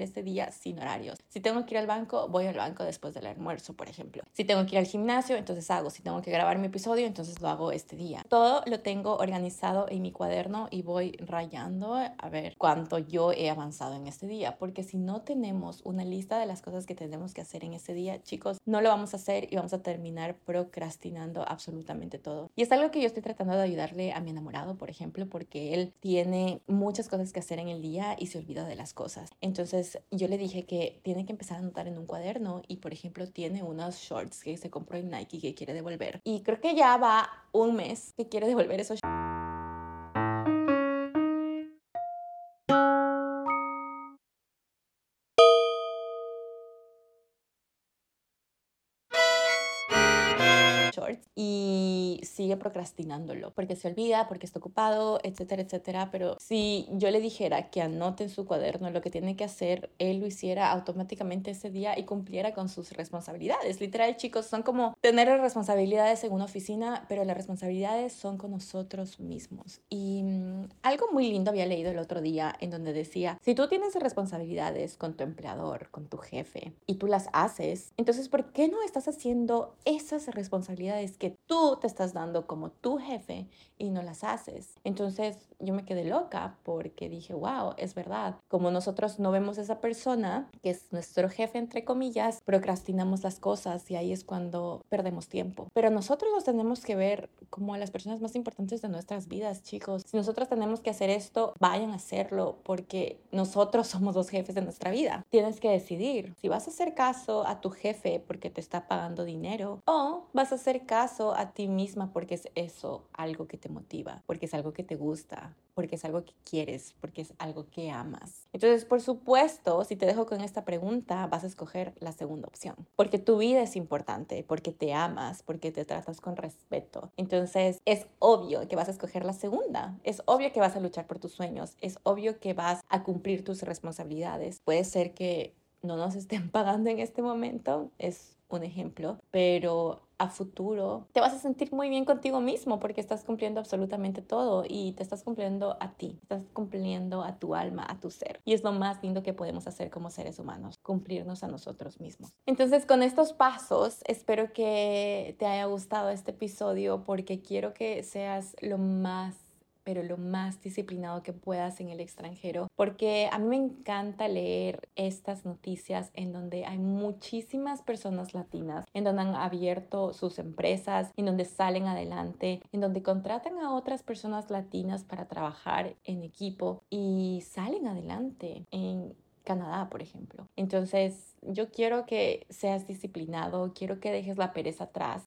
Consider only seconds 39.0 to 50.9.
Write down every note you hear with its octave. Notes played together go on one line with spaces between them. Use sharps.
E2
A2
D#4
C#4
D#4
F5
C#4 G#5 E6 F#6
A#5 D#6 C#7
A#4 E5 D#6 G7
B4 E5 B5
C#6
D2 G4 G#4 A#4 E5 F#6
B2 F4 C5 C6 G#6